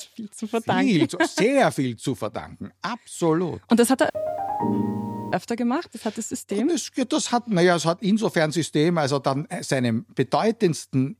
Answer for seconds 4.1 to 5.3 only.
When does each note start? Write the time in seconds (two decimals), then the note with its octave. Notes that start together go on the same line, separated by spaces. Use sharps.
4.15 D#5
4.26 F5
4.38 G5
4.48 G#5
4.60 A#1 G#2 G3 A#3 A#5